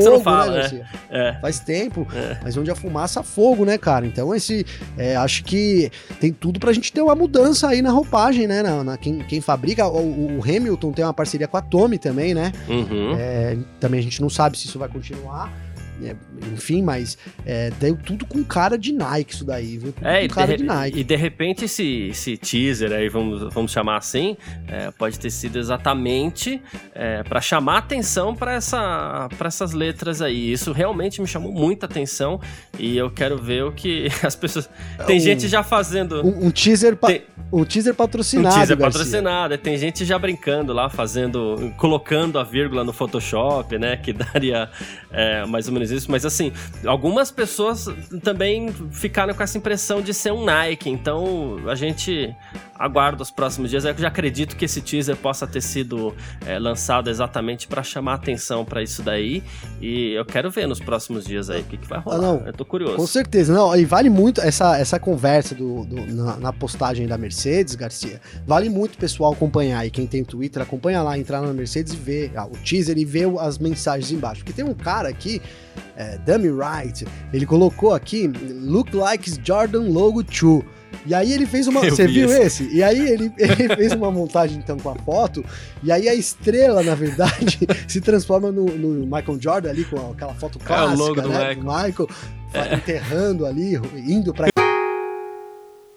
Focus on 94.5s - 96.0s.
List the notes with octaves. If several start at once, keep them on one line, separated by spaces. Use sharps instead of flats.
F#4 G#4 A#4 G5